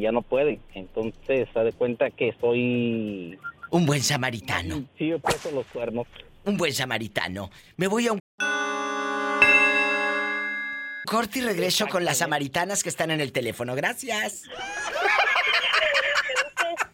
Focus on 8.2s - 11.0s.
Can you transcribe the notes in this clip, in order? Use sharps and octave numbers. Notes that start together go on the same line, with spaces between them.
G#3 C#4 D4 F#6 E7
G#6 C7 E7